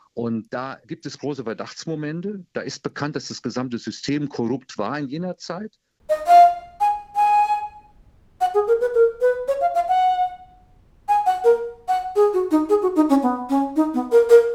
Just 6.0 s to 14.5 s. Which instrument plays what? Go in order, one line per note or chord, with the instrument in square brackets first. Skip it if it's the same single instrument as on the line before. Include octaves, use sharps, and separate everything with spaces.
[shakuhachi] D#5
F5
G#5
G#5
F#5
G#4
A#4
B4
A#4
B4
C#5
F5
F5
F#5
G#5
F#5
A#4
F#5
G#4
F#4
D#4
G#4
F#4
D#4
C#4
B3
C#4
D#4
B3
A#4
A#4